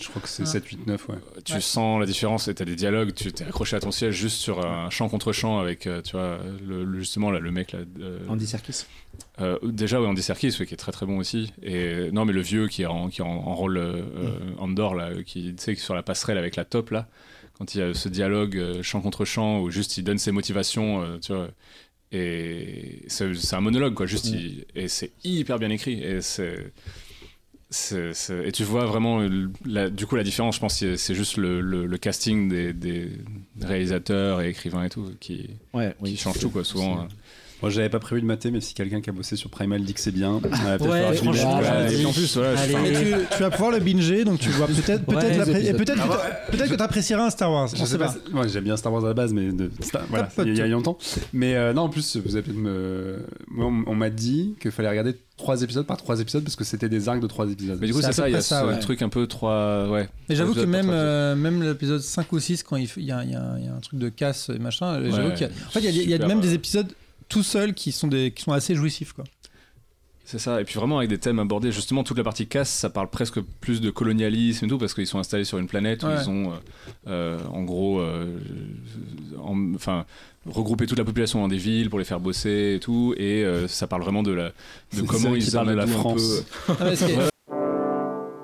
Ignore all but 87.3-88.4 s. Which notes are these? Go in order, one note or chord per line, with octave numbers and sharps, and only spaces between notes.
C2 D3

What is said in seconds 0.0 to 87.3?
Je crois que c'est 7, 8, 9, ouais. Tu sens la différence et t'as des dialogues, tu t'es accroché à ton siège juste sur un chant contre chant avec, euh, tu vois, le, justement là, le mec là. euh, Andy Serkis. euh, déjà, ouais, Andy Serkis, ouais, qui est très très bon aussi. Et non, mais le vieux qui est en, qui est en, en rôle euh, euh, Andor, là, qui, tu sais, sur la passerelle avec la top, là, quand il y a ce dialogue euh, chant contre chant où juste il donne ses motivations, euh, tu vois. Et c'est un monologue, quoi, juste. il- et c'est hyper bien écrit. Et c'est. Et tu vois vraiment, la- du coup, la différence, je pense, c'est juste le, le- le casting des, des réalisateurs et écrivains et tout qui, Ouais, qui change tout, quoi, souvent. Moi, j'avais pas prévu de mater, mais si quelqu'un qui a bossé sur Primal dit que c'est bien, euh, peut-être Ouais, franchement. Ouais, vas-y. et en plus, Allez. Mais tu, tu vas pouvoir le binger, donc tu vois peut-être peut-être Ouais, et peut-être que peut-être que t'apprécieras un Star Wars. Je sais pas. Moi, j'aime bien Star Wars à la base, mais de... Star- voilà, Pas- il y a il y a longtemps. Mais euh, non, en plus, vous avez peut-être me. Moi, on, on m'a dit qu'il fallait regarder trois épisodes par trois épisodes parce que c'était des arcs de trois épisodes. Mais du coup, C'est ça, il y a ça, ce ouais. truc un peu trois. Ouais. Mais j'avoue que même, euh, même l'épisode 5 ou 6, quand il y, a, il y a- il y a un truc de casse et machin, Ouais, j'avoue ouais. qu'il y a, en fait, il y a, y même euh, des épisodes tout seuls qui sont, des, qui sont assez jouissifs. Quoi. C'est ça. Et puis vraiment avec des thèmes abordés. Justement, toute la partie casse, ça parle presque plus de colonialisme et tout parce qu'ils sont installés sur une planète où Ouais. ils ont, euh, euh, en gros, euh, en- enfin, regroupé toute la population dans des villes pour les faire bosser et tout. Et euh, ça parle vraiment de la, de C'est comment ils parle de la France.